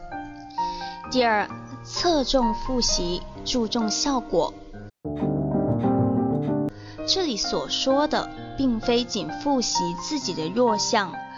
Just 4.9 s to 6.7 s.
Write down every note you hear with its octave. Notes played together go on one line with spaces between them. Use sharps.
D2
D3 G3 C4 D#4
D2
D3 G3 C4 D#4
A#2
G3 C4 G4
A#2
G3 C4 G4
D3
A3 D4 G4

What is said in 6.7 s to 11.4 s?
这里所说的，并非仅复习自己的弱项。